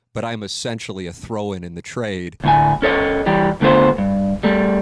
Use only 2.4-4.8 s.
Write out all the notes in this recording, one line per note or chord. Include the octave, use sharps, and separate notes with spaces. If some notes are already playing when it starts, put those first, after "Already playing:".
D2 A2 G#5
C#4 A4 C#5 D#5
E3 G3 G4
D3 A3 B3 F4 C5
G2
G3 A3